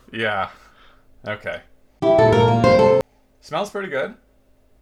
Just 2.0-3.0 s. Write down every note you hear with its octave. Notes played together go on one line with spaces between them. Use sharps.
E4 G4
A#2 A4
A#2 A#4
A#3
G3 C5
C3 A4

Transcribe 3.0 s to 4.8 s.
Smells pretty good.